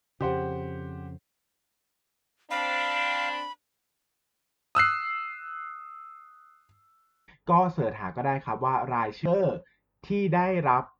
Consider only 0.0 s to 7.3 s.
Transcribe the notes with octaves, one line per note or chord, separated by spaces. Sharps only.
F2 C#3 G4 C5 F#5
C4 D4 F5 B5
D#6 E6 F#6 C7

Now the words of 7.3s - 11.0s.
ก็ search หาก็ได้ครับว่ารายชื่อ ที่ได้รับ